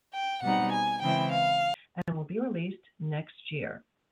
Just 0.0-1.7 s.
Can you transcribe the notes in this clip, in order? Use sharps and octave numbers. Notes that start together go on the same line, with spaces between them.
G5
B2 G3 C4 D#4 F#5
G#5
C#3 E3 G#3 C4 E4 G5
F5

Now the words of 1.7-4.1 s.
and will be released next year.